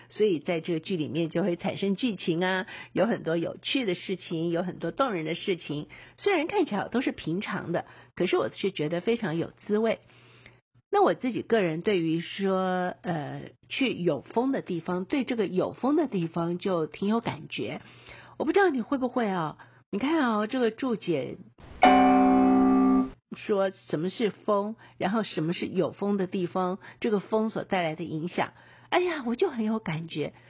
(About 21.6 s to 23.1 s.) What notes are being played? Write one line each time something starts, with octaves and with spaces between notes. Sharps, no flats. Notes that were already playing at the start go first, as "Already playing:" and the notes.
G3 C4 D5 F#5